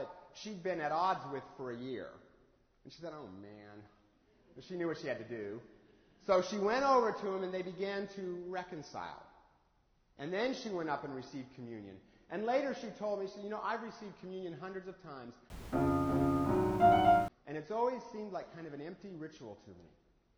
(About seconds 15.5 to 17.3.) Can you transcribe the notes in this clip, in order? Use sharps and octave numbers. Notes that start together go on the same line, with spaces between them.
F2 C#3 F3
F2 C#3 F3
A#1 G#2 F#3
A#1 G#2 F#3 F5
F#5
F5